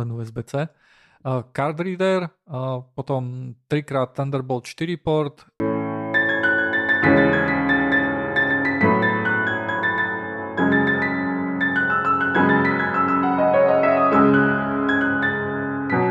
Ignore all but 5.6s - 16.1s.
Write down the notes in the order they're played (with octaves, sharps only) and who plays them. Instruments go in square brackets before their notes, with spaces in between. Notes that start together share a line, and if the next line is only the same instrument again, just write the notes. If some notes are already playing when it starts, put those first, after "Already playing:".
Already playing: [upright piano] A2 E3 C#4
A6
G#6
F#6
G#6
A6
A6
D#2 C#3 E3 G#3 C#4 B6
A6
G#6
B6
A6
A6
A6
A6
B6
A2 F#3 B3 B6
A6
F#6
G#6
G#6
A6
A6
F#2 C#3 G#3 G#6
A6
A6
B6
A6
F#6
E6
E6
F#6
F#2 C#3 G#3 B3 G#6
A6
B6
G#6
E6
E6
F#5
D#5
C#5
D#5
E5
D#6
C#2 C#3 G#3 E6
F#6
G#6
F#6
A6
B2 F#3 B6